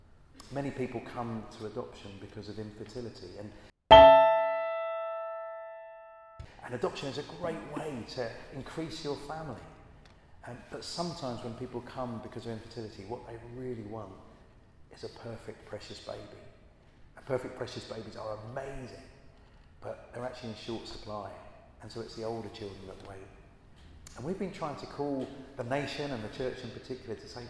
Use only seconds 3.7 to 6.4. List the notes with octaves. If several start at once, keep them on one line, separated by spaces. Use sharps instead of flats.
E5 A5 G7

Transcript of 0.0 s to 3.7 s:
Many people come to adoption because of infertility, and,